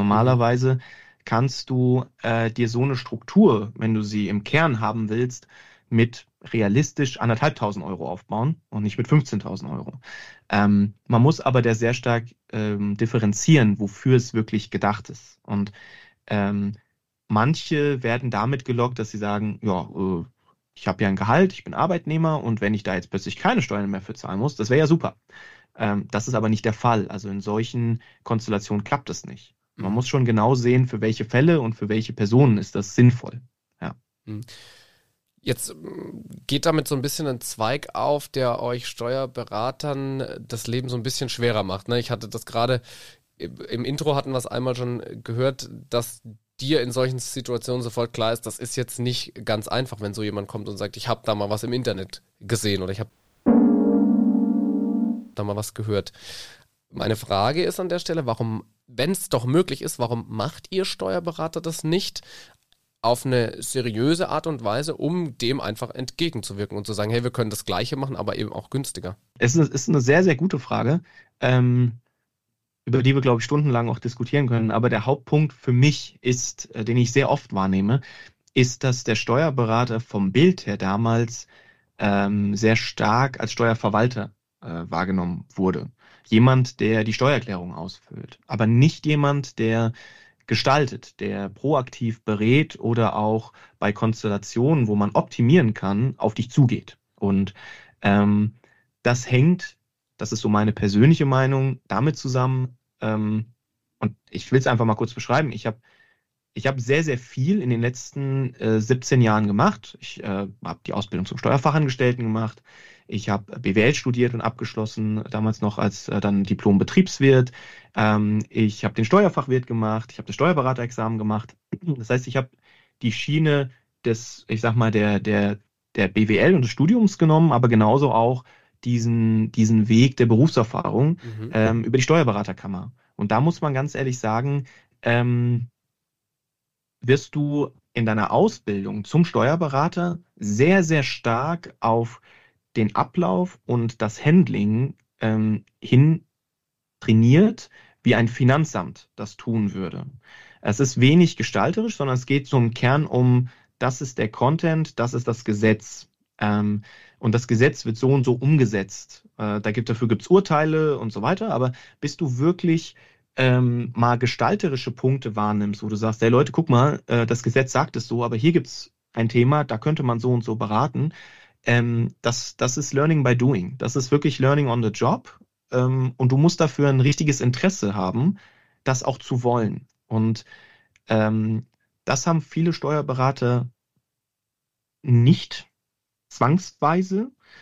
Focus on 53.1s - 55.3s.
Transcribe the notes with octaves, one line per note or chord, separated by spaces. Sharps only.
G#3 A#3 B3 C#4 D4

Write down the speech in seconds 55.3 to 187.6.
da mal was gehört. Meine Frage ist an der Stelle, warum, wenn es doch möglich ist, warum macht ihr Steuerberater das nicht auf eine seriöse Art und Weise, um dem einfach entgegenzuwirken und zu sagen, hey, wir können das Gleiche machen, aber eben auch günstiger? Es ist eine sehr, sehr gute Frage, ähm, über die wir, glaube ich, stundenlang auch diskutieren können. Aber der Hauptpunkt für mich ist, äh, den ich sehr oft wahrnehme, ist, dass der Steuerberater vom Bild her damals ähm, sehr stark als Steuerverwalter äh, wahrgenommen wurde. Jemand, der die Steuererklärung ausfüllt, aber nicht jemand, der gestaltet, der proaktiv berät oder auch bei Konstellationen, wo man optimieren kann, auf dich zugeht. Und ähm, das hängt, das ist so meine persönliche Meinung, damit zusammen, ähm, und ich will es einfach mal kurz beschreiben, ich habe ich habe sehr, sehr viel in den letzten äh, 17 Jahren gemacht. Ich äh, habe die Ausbildung zum Steuerfachangestellten gemacht. Ich habe BWL studiert und abgeschlossen, damals noch als äh, dann Diplom-Betriebswirt. Ähm, ich habe den Steuerfachwirt gemacht. Ich habe das Steuerberaterexamen gemacht. Das heißt, ich habe die Schiene des, ich sag mal, der, der, der BWL und des Studiums genommen, aber genauso auch diesen, diesen Weg der Berufserfahrung mhm. ähm, über die Steuerberaterkammer. Und da muss man ganz ehrlich sagen, ähm, wirst du in deiner Ausbildung zum Steuerberater sehr, sehr stark auf den Ablauf und das Handling ähm, hin trainiert, wie ein Finanzamt das tun würde. Es ist wenig gestalterisch, sondern es geht zum Kern um, das ist der Content, das ist das Gesetz. Ähm, und das Gesetz wird so und so umgesetzt. Äh, da gibt, dafür gibt es Urteile und so weiter, aber bist du wirklich ähm, mal gestalterische Punkte wahrnimmst, wo du sagst, hey Leute, guck mal, äh, das Gesetz sagt es so, aber hier gibt's ein Thema, da könnte man so und so beraten. Ähm, das, das ist Learning by Doing. Das ist wirklich Learning on the Job. Ähm, und du musst dafür ein richtiges Interesse haben, das auch zu wollen. Und ähm, das haben viele Steuerberater nicht zwangsweise